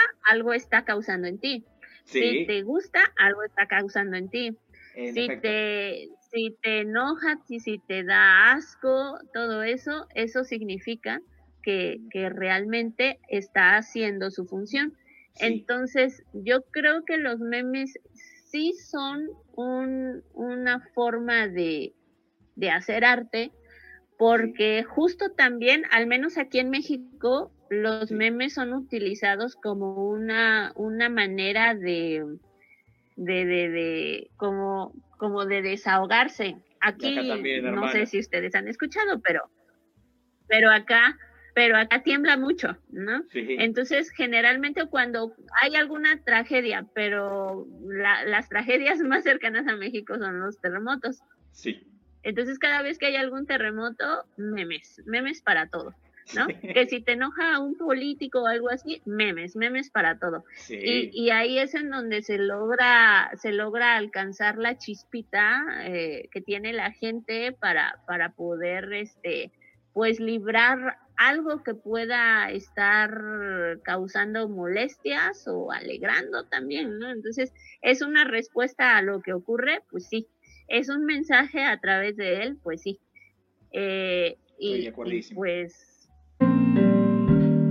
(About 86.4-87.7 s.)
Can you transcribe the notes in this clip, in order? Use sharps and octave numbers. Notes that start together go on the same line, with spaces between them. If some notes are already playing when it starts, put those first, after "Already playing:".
Already playing: A#2 F3 A#3 C4 C#4
G3
D#3 G3 A#3 C#4